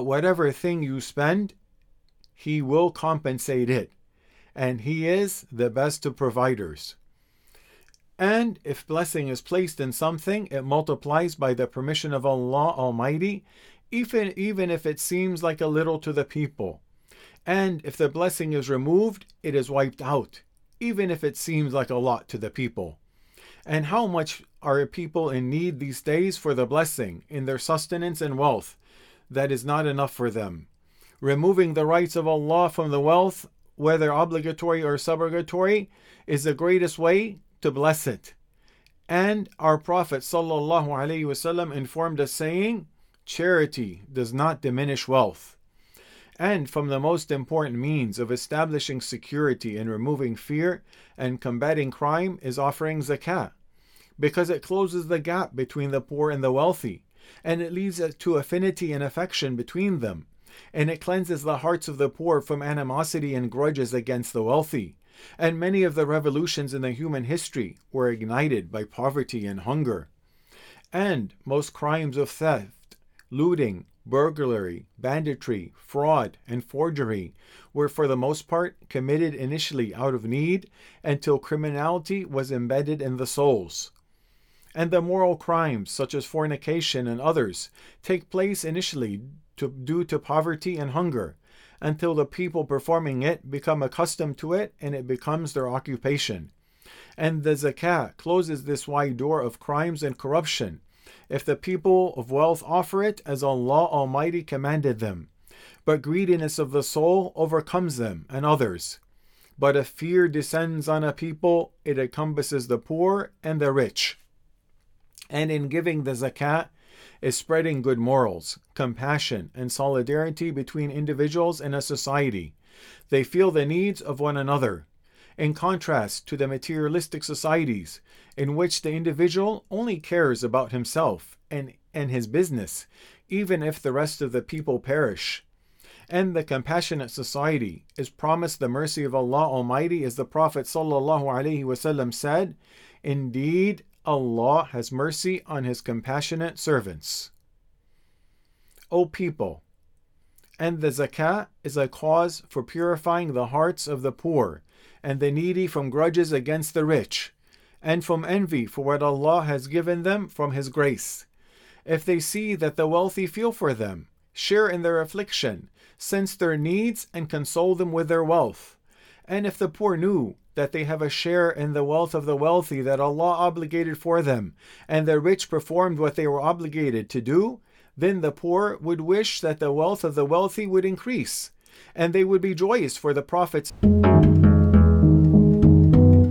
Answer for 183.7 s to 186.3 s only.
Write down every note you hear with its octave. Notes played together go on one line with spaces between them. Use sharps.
F2 G#3
F#2
D#3
F#2
F2 G#3
E2 G#3
D#3
G#3
F2 D#3
F#2 B3